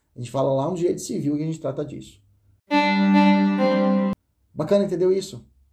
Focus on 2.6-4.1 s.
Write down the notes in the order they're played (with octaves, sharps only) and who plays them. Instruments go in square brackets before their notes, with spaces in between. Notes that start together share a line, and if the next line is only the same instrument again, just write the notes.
[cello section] G3 [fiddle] D4
[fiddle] D4
[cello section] G3 [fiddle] C4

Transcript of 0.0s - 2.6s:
A gente fala lá no direito civil que a gente trata disso.